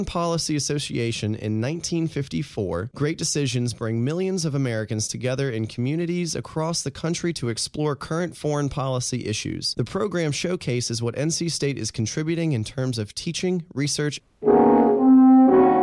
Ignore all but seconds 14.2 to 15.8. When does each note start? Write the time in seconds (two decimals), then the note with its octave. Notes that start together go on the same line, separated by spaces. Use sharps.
14.45 B2 D#3 A#3 C#4 F#4 G#4
14.97 C4
15.48 D#2 G3 C#4 F#4